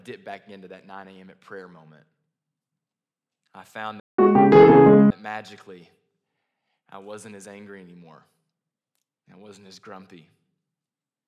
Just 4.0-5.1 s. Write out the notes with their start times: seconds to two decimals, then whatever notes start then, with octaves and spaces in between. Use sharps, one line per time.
4.18 G#3 F#4
4.35 C#3 G4
4.52 E3 G#4
4.61 A4
4.68 C#3 G#4
4.86 G#3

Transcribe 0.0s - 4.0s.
dip back into that 9 a.m. at prayer moment. I found